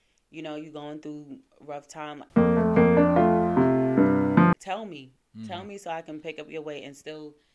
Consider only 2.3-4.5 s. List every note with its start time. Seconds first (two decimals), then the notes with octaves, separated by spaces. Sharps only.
2.36 F2 A#3
2.57 A3
2.76 F2 A#3
2.97 D4
3.16 A3 F4
3.57 C3
3.97 G2
4.37 F3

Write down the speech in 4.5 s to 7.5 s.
Tell me, Tell mm-hmm. me so I can pick up your weight and still